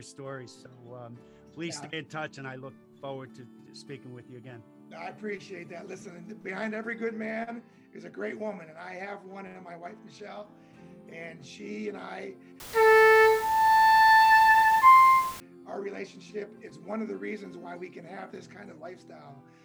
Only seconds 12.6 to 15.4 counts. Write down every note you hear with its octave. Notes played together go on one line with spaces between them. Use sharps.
A4
A5
C6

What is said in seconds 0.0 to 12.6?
story. So um, please yeah. stay in touch and I look forward to speaking with you again. I appreciate that. Listen, behind every good man is a great woman, and I have one in my wife Michelle, and she and I,